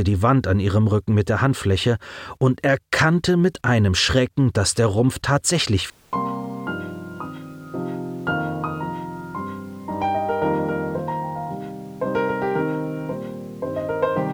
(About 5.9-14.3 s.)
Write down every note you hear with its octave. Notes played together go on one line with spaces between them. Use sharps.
C3 G3 A#3 C6
G2 F3 D#4 F6
D#3 C4 F4 D#6
C3 F3 D#4
F2 D#3 A#3 F4 F6
D#6
C3 F3 D#4 A#5
G2 G3 C4 C6
G2 G3 D#4 A#5
G5
D#5
A#4
F2 D#3 G3 A#3 D#4 A#4
A#4
D#3 A#3 F4 C5
A#5
G5
F5
C3 G3 D#4
C3 G3 D#4 C5
A#4
A#4
G4
D#3 C4 D#4 A#4
A#2 G3 C4 C5
G2 D#3 C4 D#4 C5
D#5
A#4
C5
C3 D#3 G3 G4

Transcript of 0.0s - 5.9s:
die Wand an ihrem Rücken mit der Handfläche und erkannte mit einem Schrecken, dass der Rumpf tatsächlich